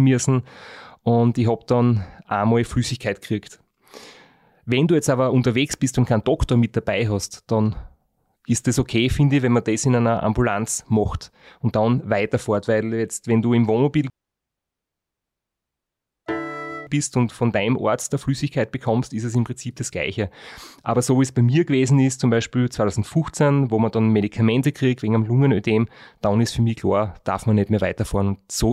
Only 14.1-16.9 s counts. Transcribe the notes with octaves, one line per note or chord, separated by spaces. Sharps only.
D3 E4 E5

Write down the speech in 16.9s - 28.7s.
bist und von deinem Arzt der Flüssigkeit bekommst, ist es im Prinzip das Gleiche. Aber so wie es bei mir gewesen ist, zum Beispiel 2015, wo man dann Medikamente kriegt wegen einem Lungenödem, dann ist für mich klar, darf man nicht mehr weiterfahren. Und so